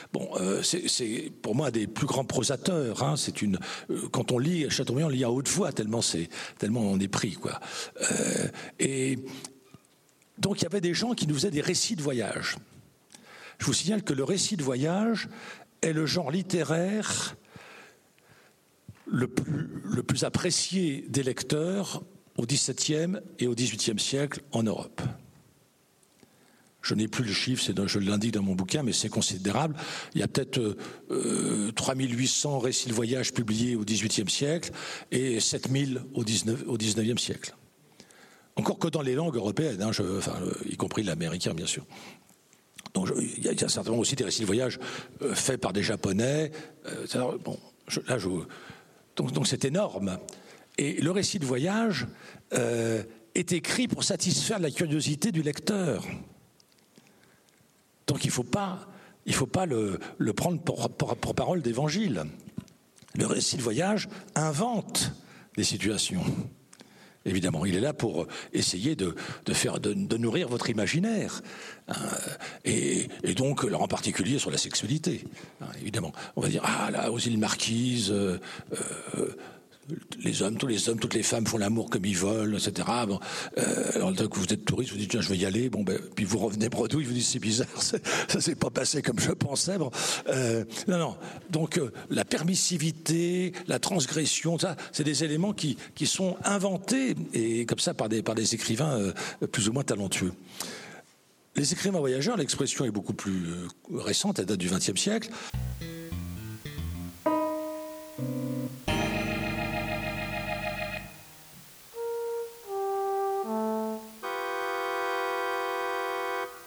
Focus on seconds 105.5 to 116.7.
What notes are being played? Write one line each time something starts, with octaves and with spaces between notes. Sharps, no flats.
B1
E3
F2
A2
D3
E2
F2
D#4 B5
C3 B3 D4
G1 A2 D#3 G3 D#5 F5 G#5
A#4
G4
A3
F4 G4 B4 C#6 D#6 G6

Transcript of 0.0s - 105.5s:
Bon, euh, c'est pour moi des plus grands prosateurs. Hein. C'est une euh, quand on lit Chateaubriand, on lit à haute voix tellement c'est tellement on est pris quoi. Euh, et donc il y avait des gens qui nous faisaient des récits de voyage. Je vous signale que le récit de voyage est le genre littéraire le plus, apprécié des lecteurs au XVIIe et au XVIIIe siècle en Europe. Je n'ai plus le chiffre, je l'indique dans mon bouquin, mais c'est considérable. Il y a peut-être euh, 3800 récits de voyage publiés au XVIIIe siècle et 7000 au, 19, au XIXe siècle. Encore que dans les langues européennes, hein, euh, y compris l'américain, bien sûr. Il y, a certainement aussi des récits de voyage euh, faits par des Japonais. Euh, là, je, donc c'est énorme. Et le récit de voyage euh, est écrit pour satisfaire la curiosité du lecteur. Donc il ne faut pas, le, prendre pour parole d'évangile. Le récit de voyage invente des situations. Évidemment, il est là pour essayer de, faire de, nourrir votre imaginaire, hein, et, donc en particulier sur la sexualité. Hein, évidemment, on va dire ah là aux îles Marquises, euh, euh, les hommes, tous les hommes, toutes les femmes font l'amour comme ils veulent, etc. Bon, euh, alors que vous êtes touriste, vous dites tiens je vais y aller, bon ben puis vous revenez bredouille, vous dites c'est bizarre, ça s'est pas passé comme je pensais. Euh, non non, donc euh, la permissivité, la transgression, ça, c'est des éléments qui qui sont inventés et comme ça par des par des écrivains euh, plus ou moins talentueux. Les écrivains voyageurs, l'expression est beaucoup plus euh, récente, elle date du XXe siècle,